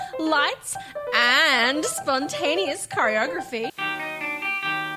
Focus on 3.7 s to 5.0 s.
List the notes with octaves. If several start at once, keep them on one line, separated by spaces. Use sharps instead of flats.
D#2 D#3 F#3 G4
D#4
D4
G4
D#2 D#3 F#3 G4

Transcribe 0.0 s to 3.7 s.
lights, and spontaneous choreography.